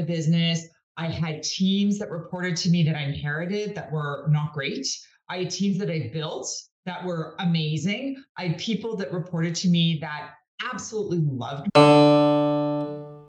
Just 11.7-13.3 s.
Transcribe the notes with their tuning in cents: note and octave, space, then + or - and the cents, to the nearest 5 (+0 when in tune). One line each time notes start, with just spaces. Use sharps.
D3 +5